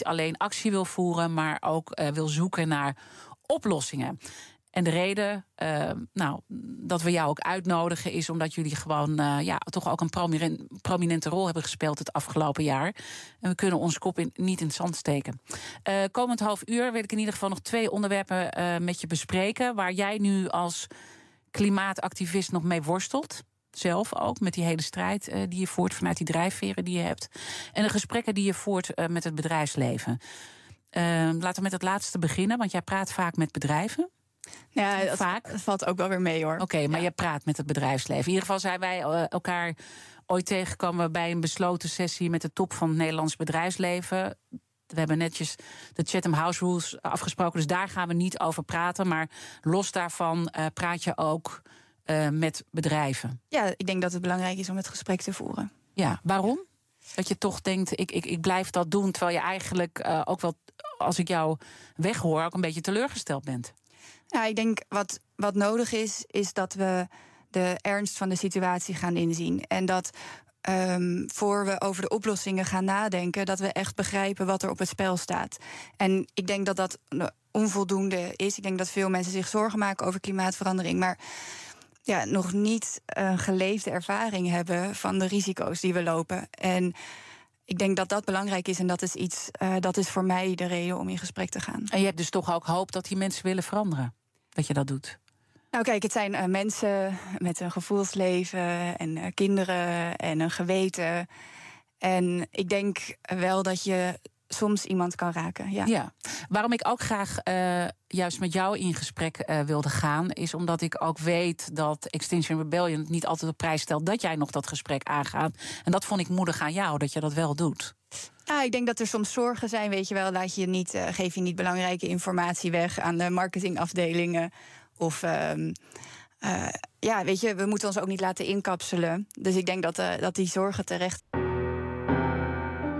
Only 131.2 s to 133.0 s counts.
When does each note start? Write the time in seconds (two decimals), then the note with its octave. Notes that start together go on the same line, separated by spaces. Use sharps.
131.33 E2 B2
132.08 E2 C3 E3
132.83 D4